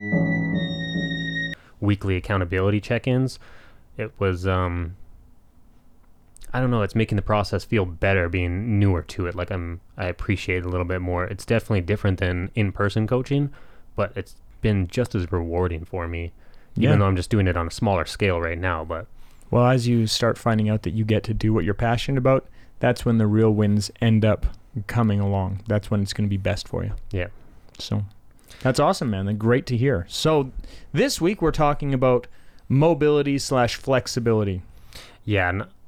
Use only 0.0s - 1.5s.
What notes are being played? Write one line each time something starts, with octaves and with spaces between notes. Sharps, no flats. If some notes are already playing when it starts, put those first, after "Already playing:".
Already playing: G#2 B6
A1
A1 A#6
A1